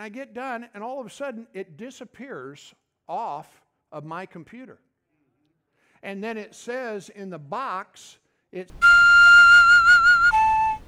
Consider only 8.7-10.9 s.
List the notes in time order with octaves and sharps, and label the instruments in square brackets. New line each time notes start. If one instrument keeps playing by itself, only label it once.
[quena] F6
A5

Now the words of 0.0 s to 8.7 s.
I get done, and all of a sudden it disappears off of my computer. And then it says in the box, it